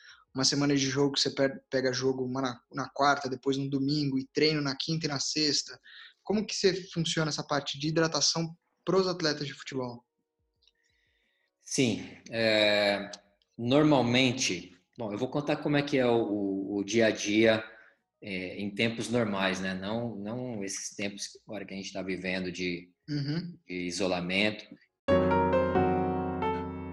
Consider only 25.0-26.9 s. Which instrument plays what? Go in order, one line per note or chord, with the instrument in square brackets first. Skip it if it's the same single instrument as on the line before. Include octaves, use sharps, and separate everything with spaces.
[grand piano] F2 D#3 F#3 [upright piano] C#5
[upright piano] A#4
C5
[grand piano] F2 D#3 F#3 [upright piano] F#4
[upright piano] A4